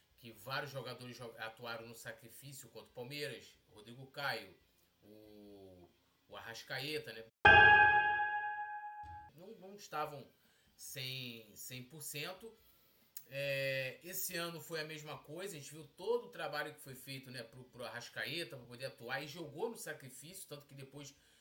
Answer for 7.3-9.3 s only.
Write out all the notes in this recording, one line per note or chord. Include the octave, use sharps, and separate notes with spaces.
G#5 G6 G#6 D#7 F7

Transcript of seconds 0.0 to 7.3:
que vários jogadores atuaram no sacrifício contra o Palmeiras, Rodrigo Caio, o, o Arrascaeta, né?